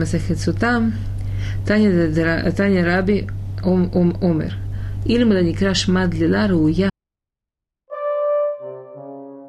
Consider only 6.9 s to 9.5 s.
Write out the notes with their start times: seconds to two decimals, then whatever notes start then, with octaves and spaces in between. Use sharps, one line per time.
7.90 C5 D5
8.60 C3
8.95 C#3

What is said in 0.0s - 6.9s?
Масехет Сута, Таня, Таня Раби ом, ом, Омер. Или Маданикра Шма Длила Руя